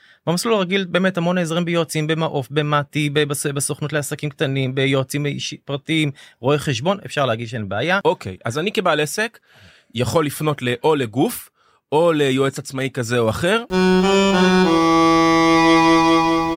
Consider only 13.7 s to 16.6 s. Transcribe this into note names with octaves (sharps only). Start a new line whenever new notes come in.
F#3
G3
F#3
E3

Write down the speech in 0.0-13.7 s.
במסלול הרגיל באמת המון נעזרים ביועצים במעוף במטי בסוכנות לעסקים קטנים ביועצים פרטיים רואי חשבון אפשר להגיש אין בעיה. אוקיי אז אני כבעל עסק יכול לפנות או לגוף או ליועץ עצמאי כזה או אחר.